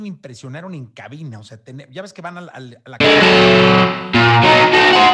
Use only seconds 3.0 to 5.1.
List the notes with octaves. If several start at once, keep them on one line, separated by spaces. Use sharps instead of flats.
D3 G#3
F#3 A4
A#2
F#3 D#4
F#4 A4
C5 F#5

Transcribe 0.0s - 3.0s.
me impresionaron en cabina, o sea, ya ves que van a la,